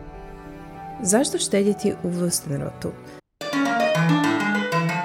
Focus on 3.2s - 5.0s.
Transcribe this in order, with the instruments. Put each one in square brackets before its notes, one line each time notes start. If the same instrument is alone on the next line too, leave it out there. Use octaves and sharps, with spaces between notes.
[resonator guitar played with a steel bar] D5
C#4
A#3
D#5
E3
D4
A2
G#3
B4
E3
F3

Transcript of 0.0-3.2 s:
Zašto štedjeti u Wustenrotu?